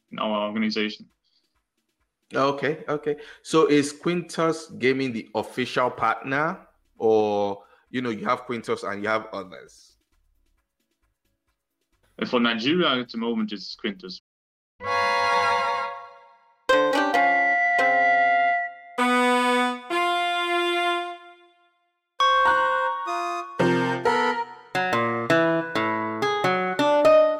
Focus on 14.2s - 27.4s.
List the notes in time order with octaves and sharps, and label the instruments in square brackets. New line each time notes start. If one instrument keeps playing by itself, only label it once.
[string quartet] B4 C#5 F5 G#5 A#5
[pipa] D3 C5
C#4 D4 G4
[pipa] F3 C#4 [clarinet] F5 [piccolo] B6
[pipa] C#3 C4
[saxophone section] B3
F4
[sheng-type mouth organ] C5 [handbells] C#6
[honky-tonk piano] A#5 F#6
[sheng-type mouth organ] F4 D#6
[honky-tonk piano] C3 F3 [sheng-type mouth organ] A#4 G6
[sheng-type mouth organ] B3 A4 B5 [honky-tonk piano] A#4
[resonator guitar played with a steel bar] F#3
A#2
E3
A2
G#4
F#3
D4
D#5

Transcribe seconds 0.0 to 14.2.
our organization. Okay, okay. So is Quintus Gaming the official partner, or you know, you have Quintus and you have others. And for Nigeria at the moment, it's Quintus.